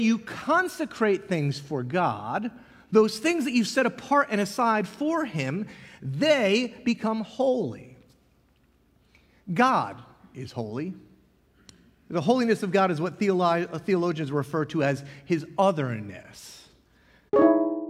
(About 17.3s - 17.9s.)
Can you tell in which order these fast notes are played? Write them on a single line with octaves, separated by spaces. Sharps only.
G#4 C#5 D#4 E4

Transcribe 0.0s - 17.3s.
you consecrate things for God, those things that you've set apart and aside for Him, they become holy. God is holy. The holiness of God is what theologians refer to as His otherness.